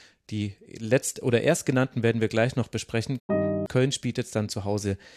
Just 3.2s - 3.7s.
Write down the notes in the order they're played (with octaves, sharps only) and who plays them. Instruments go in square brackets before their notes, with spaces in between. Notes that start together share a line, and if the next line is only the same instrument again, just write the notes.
[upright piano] G2 D#3 D#5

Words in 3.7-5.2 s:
Köln spielt jetzt dann zu Hause